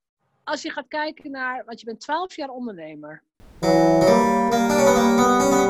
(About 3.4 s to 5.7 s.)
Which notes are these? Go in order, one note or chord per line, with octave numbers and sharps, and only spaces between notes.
E3 F#3
F#3
G3 A#3
G3 A#3
D4
C#4
B3
A#3
B3
C#4
B3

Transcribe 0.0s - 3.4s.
als je gaat kijken naar, want je bent 12 jaar ondernemer.